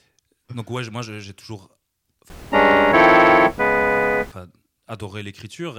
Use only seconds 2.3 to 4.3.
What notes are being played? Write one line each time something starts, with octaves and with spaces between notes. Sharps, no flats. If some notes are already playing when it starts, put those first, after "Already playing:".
G2 G#3 C#4 D4 A#5
D#3 F3 C4 E4 A4 C#5
C#3 G#3 B3 B4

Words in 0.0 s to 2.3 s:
Donc, ouais, moi, j'ai toujours